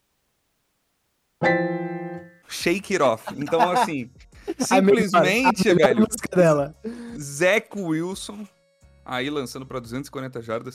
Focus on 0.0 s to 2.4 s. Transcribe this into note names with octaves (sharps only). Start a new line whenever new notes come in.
E3 F3 C5 G5 A6 B6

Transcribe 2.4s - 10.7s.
Shake it off. Então, assim, simplesmente, velho, dela. Zach Wilson aí lançando pra 240 jardas,